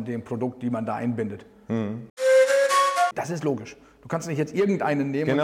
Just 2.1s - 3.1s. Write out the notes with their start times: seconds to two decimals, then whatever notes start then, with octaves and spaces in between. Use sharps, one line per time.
2.19 C5
2.47 C#5
2.70 C#6
2.97 F5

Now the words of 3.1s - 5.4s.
Das ist logisch. Du kannst nicht jetzt irgendeinen nehmen genau.